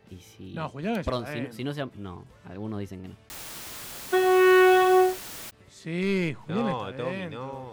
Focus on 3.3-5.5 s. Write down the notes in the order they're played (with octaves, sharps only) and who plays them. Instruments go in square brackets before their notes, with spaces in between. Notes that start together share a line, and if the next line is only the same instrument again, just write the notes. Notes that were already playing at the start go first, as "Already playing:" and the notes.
[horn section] F#4